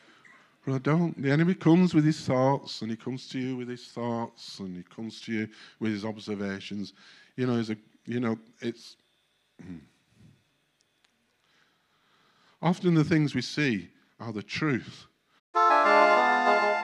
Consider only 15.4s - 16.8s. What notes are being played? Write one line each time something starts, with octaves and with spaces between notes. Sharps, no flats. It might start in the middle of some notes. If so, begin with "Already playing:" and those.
F4 A4
D4 E5 G#5
G#3 F5 A5
F4
B3
F4
G#3
G#3